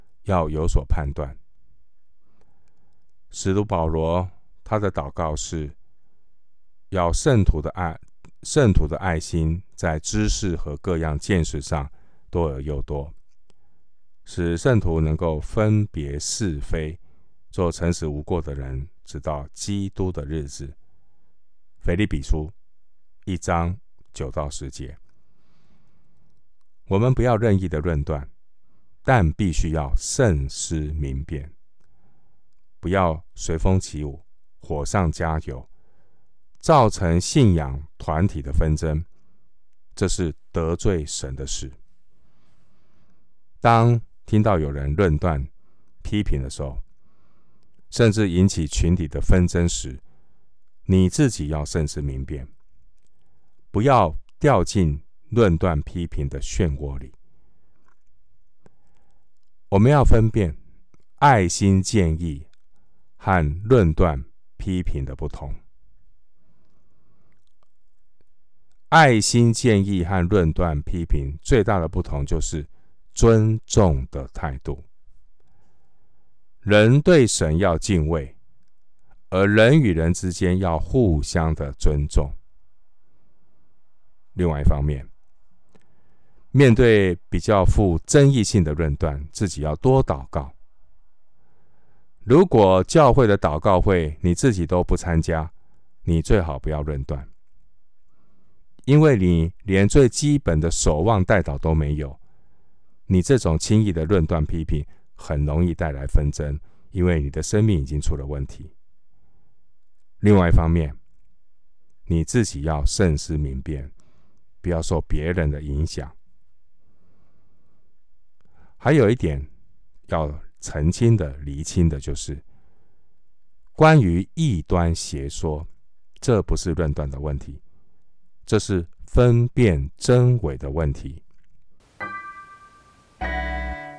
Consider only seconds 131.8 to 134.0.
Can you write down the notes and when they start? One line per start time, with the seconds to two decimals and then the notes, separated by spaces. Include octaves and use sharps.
132.01 D6 G6 B6
133.21 B1 D3 E4 F#5 A#6